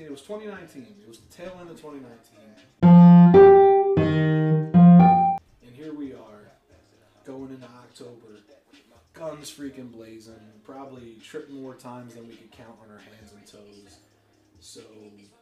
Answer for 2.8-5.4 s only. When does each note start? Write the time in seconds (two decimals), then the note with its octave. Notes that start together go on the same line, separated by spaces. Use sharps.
2.83 F3
3.34 G4
3.97 D#3
4.74 F3
4.99 G5